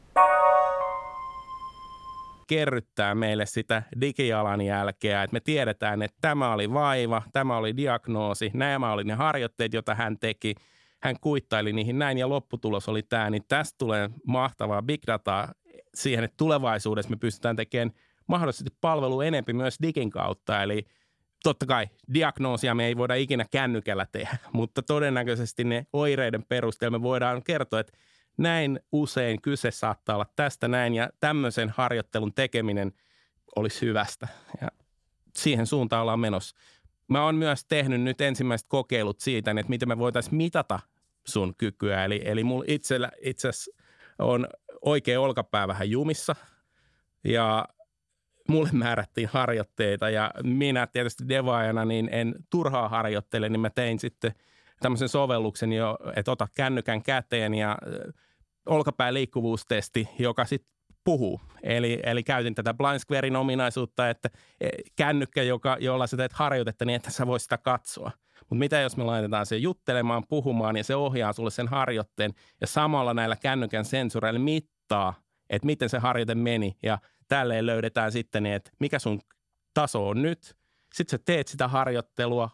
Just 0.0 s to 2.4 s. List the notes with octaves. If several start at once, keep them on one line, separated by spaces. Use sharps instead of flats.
C#5 D5 F#5 A#5 C#6 D#6
C6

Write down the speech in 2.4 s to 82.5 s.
kerryttää meille sitä digijalanjälkeä, että me tiedetään, että tämä oli vaiva, tämä oli diagnoosi, nämä oli ne harjoitteet, joita hän teki, hän kuittaili niihin näin ja lopputulos oli tämä, niin tästä tulee mahtavaa big dataa siihen, että tulevaisuudessa me pystytään tekemään mahdollisesti palvelu enempi myös digin kautta, eli totta kai diagnoosia me ei voida ikinä kännykällä tehdä, mutta todennäköisesti ne oireiden perusteella me voidaan kertoa, että näin usein kyse saattaa olla tästä näin ja tämmöisen harjoittelun tekeminen olisi hyvästä. Ja siihen suuntaan ollaan menossa. Mä oon myös tehnyt nyt ensimmäiset kokeilut siitä, että miten me voitaisiin mitata sun kykyä. Eli, eli mulla itsellä itse on oikea olkapää vähän jumissa ja mulle määrättiin harjoitteita ja minä tietysti devaajana niin en turhaa harjoittele, niin mä tein sitten– tämmöisen sovelluksen jo, että ota kännykän käteen ja olkapään liikkuvuustesti, joka sitten puhuu. Eli, eli käytin tätä blind squarein ominaisuutta, että e, kännykkä, joka, jolla sä teet harjoitetta niin, että sä voit sitä katsoa. Mutta mitä jos me laitetaan se juttelemaan, puhumaan ja se ohjaa sulle sen harjoitteen ja samalla näillä kännykän sensoreilla mittaa, että miten se harjoite meni ja tälleen löydetään sitten, että mikä sun taso on nyt sitten sä teet sitä harjoittelua